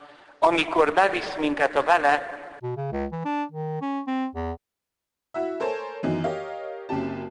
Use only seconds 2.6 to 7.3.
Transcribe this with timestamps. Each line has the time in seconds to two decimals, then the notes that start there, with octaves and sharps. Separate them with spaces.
2.63 B2
2.77 C#3
2.92 C#2
3.12 E3
3.25 D4
3.52 D#3
3.82 C#4
4.07 C4
4.35 E2
5.34 E4 F#4 E5
5.60 A4 A#4 C5 C#5 G#5 A5
6.03 F#2 D#3 E3 B3 D#4
6.24 G4 A#4 C#5 D#5 F5
6.89 F#1 F#2 C4 C#4 G4 A5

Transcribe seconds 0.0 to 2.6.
amikor bevisz minket a vele